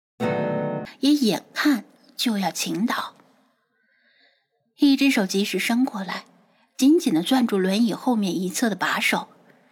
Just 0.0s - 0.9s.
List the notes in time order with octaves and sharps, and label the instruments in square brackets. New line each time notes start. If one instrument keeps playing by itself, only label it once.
[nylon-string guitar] D3 D#3 F#3 G#3 A3 B3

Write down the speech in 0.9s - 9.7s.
也眼看就要倾倒。一只手及时伸过来，紧紧的攥住轮椅后面一侧的把手。